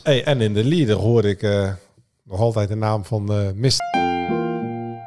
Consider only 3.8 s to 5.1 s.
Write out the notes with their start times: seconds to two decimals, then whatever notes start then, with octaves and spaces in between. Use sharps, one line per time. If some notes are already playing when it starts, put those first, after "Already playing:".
Already playing: F5
3.94 F2 G5
4.28 E3 A#3 F4
4.61 A#2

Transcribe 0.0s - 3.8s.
Hey, en in de leader hoorde ik eh, nog altijd de naam van eh Mr.